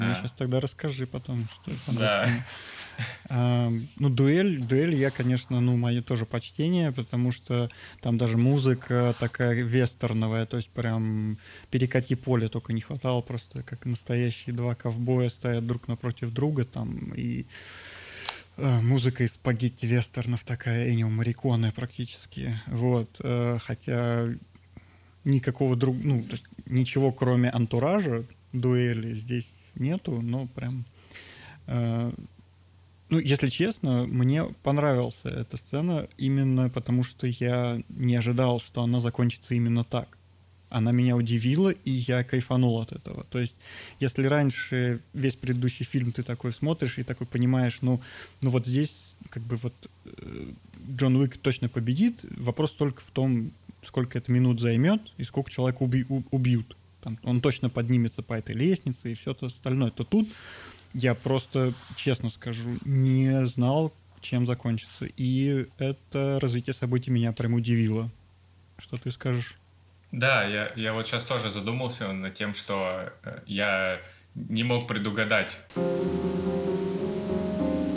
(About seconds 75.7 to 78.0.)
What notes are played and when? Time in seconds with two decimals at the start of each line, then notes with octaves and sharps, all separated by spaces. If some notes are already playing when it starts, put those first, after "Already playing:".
75.76 C#3 F3 G3
75.98 F#3
76.06 E2
76.22 F#3
76.37 E2
76.44 F3 G3
76.67 E3 F#3
76.98 C#3 F#3 G#3
77.29 E2 F#3 G#3
77.59 E2 C4 D4